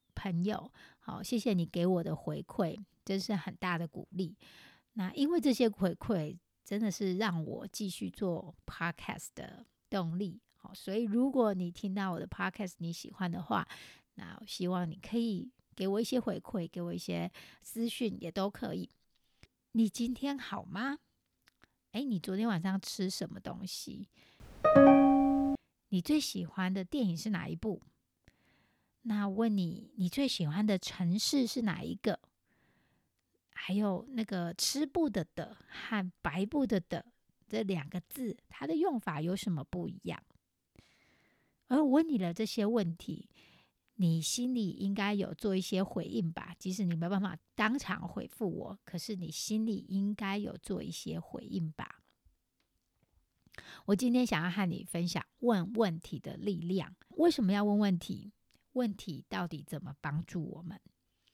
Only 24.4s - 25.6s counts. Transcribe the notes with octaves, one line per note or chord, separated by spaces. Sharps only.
D#5
C#4
G5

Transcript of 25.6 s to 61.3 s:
你最喜欢的电影是哪一部？那问你，你最喜欢的城市是哪一个？还有那个吃不的的和白不的的这两个字，它的用法有什么不一样？而我问你了这些问题，你心里应该有做一些回应吧？即使你没办法当场回复我，可是你心里应该有做一些回应吧？我今天想要和你分享问问题的力量。为什么要问问题？问题到底怎么帮助我们？